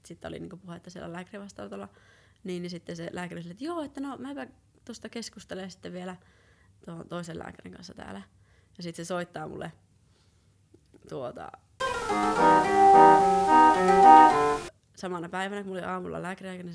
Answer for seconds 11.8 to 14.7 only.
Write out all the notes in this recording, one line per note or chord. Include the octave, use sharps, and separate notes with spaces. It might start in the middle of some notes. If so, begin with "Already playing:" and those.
C5
B4
A#4
A4
G#2 G#4
A4
E3 G3 B3 D#4 A#4
F#4
G#2 G4
E3 G3 B3 D#4
F#3
B3 D#4
F#3 F#4
G4
B3 D#4 F#4
F#4
D3 F4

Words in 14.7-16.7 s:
samana päivänä, kun mulla oli aamulla lääkäri, niin